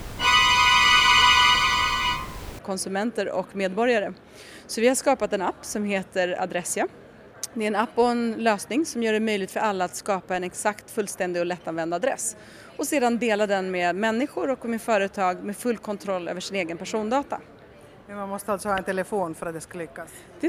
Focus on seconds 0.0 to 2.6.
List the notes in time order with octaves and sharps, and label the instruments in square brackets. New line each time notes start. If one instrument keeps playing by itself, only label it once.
[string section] B5 C6 D6 D#6 F#6 C#7